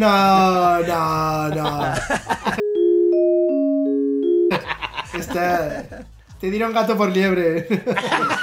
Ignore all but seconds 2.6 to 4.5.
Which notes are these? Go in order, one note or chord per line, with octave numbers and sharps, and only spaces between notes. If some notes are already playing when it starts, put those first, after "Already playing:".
Already playing: G#4
F4
D#5
C#4
G#4
F4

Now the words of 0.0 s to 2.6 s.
No, no, no.